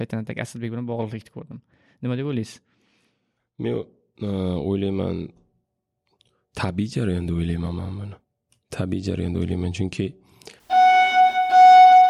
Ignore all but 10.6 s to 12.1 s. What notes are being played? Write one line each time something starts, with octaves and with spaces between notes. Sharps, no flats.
F#5
F#5